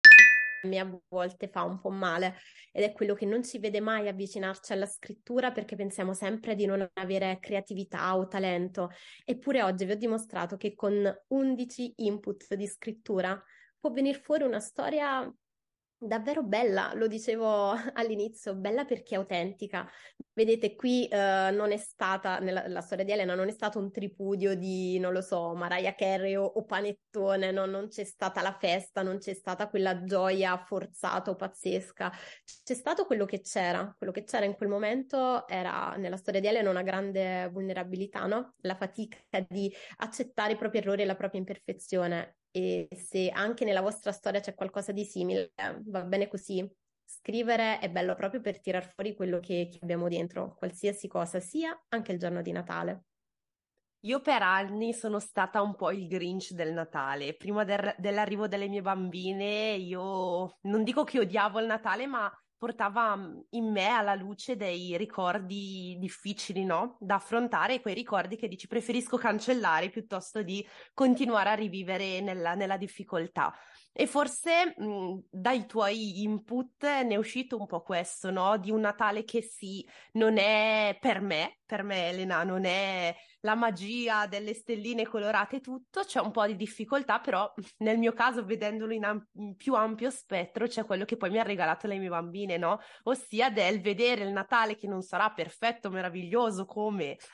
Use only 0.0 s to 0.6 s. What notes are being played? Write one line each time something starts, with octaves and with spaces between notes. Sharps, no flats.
A6
D#7
B6